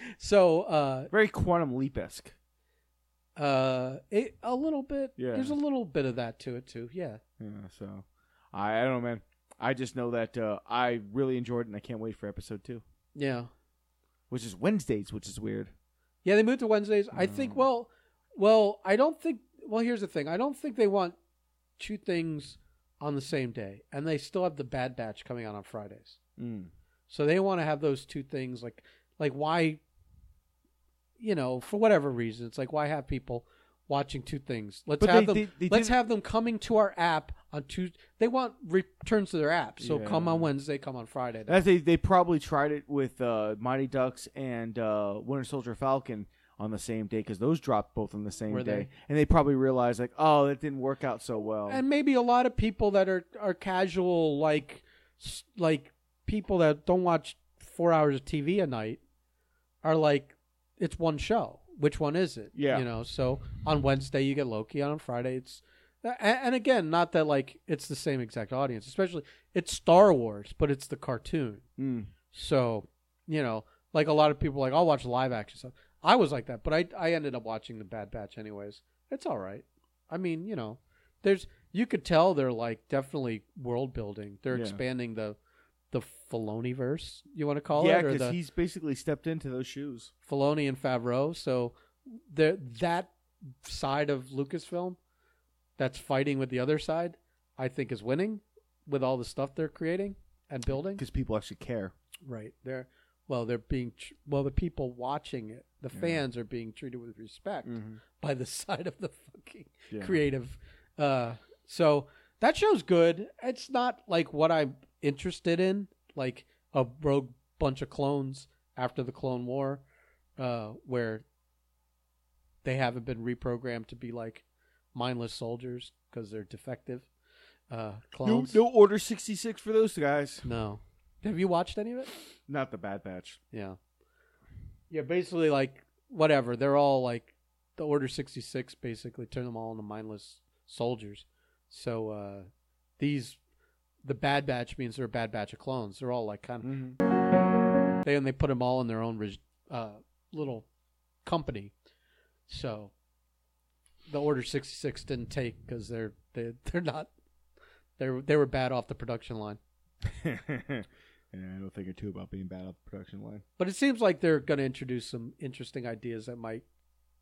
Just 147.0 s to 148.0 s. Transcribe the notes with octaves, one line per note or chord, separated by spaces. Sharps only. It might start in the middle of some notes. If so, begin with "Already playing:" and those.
Already playing: F#3 A#3 C#4 F#4
F#4
F#3
A#3
C#4